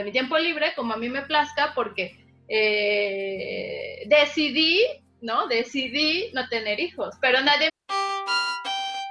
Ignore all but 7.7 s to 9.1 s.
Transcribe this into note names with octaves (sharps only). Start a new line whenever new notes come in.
G4
B5 F6
G5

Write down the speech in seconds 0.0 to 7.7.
mi tiempo libre como a mí me plazca porque eh, decidí, ¿no? Decidí no tener hijos, pero nadie